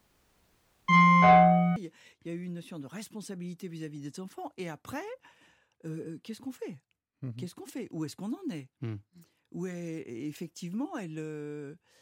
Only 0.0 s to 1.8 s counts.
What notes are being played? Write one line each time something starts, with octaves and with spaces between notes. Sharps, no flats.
F3 C6
D#5 F#5